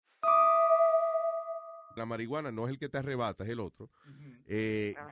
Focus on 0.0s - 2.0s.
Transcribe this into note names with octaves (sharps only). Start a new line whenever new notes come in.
E5 D6 D#6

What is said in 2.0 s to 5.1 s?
la marihuana, no es el que te arrebata, es el otro, eh,